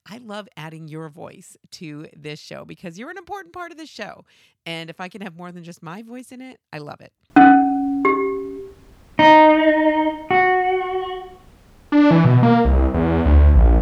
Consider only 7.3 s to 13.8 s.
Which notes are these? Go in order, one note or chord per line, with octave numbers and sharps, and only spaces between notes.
C#4
G4
D#4
F#4
D4
E3
B2
A#3
C2
E2
D2
A#1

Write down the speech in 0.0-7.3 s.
I love adding your voice to this show because you're an important part of this show. And if I can have more than just my voice in it, I love it.